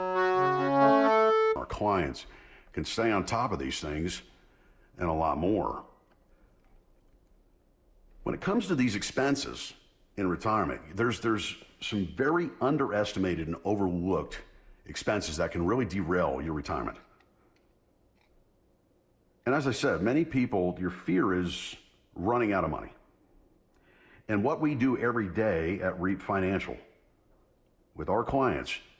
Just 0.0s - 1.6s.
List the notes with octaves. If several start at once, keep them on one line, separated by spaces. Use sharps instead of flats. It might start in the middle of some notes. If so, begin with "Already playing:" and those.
Already playing: F#3
F#4
C#3
C#4
A3
A4